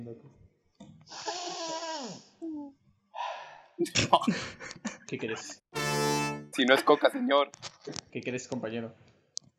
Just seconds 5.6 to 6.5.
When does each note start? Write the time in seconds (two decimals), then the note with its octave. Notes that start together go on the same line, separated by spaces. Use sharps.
5.74 D2 D3 F4 A4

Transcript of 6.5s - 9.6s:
Si no es coca, señor. ¿Qué quieres, compañero?